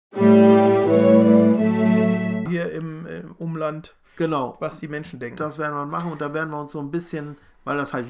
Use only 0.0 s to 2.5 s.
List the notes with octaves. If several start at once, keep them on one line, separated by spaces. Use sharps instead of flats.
A2 G3 G4
A2 E3 G3 C#5
D5
A2 F#3 A3 E5